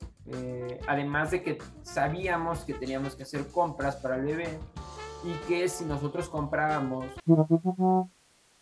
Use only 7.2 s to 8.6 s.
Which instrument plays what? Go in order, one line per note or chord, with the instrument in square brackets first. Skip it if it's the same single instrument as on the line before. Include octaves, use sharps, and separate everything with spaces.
[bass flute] E3
D#3
E3
F#3
F#3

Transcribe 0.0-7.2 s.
Eh, además de que sabíamos que teníamos que hacer compras para el bebé y que si nosotros comprábamos